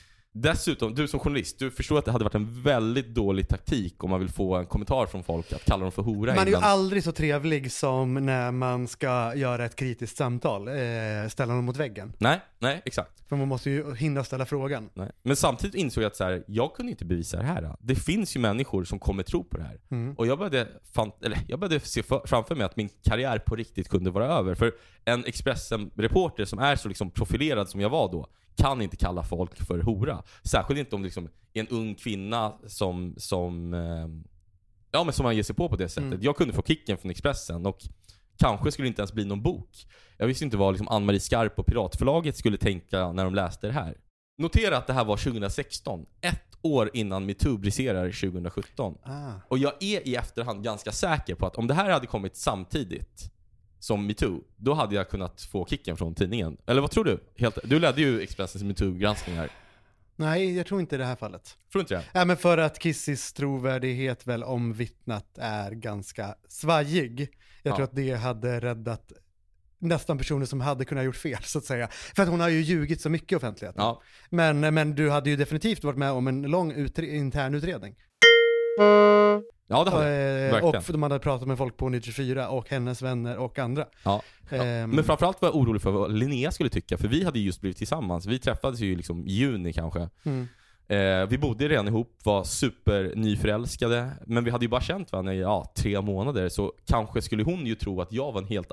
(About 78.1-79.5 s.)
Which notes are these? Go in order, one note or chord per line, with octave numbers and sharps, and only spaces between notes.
A#4 A#6 C7
G#3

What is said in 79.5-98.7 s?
ja det hade Eh, jag. Verkligen. och de hade pratat med folk på 94 och hennes vänner och andra. Ja. Ja. Ehm. Men framförallt var jag orolig för vad Linnea skulle tycka, för vi hade ju just blivit tillsammans. Vi träffades ju liksom i juni kanske. Mm. Eh, vi bodde redan ihop, var super nyförälskade, men vi hade ju bara känt varandra i ja, tre månader, så kanske skulle hon ju tro att jag var en helt